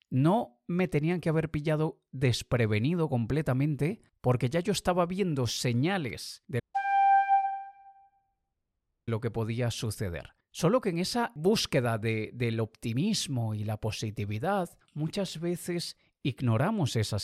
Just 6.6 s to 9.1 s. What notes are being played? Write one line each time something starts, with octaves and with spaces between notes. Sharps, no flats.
G5